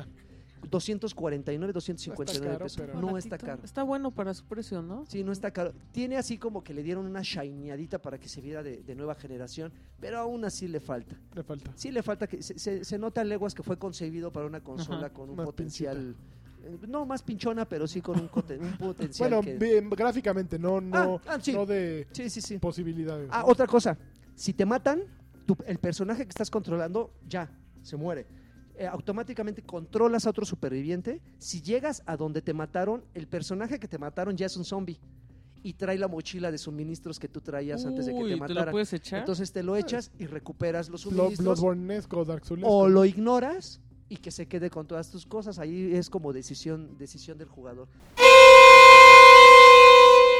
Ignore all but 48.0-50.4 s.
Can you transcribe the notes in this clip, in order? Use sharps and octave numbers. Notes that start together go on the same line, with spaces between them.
B4 C5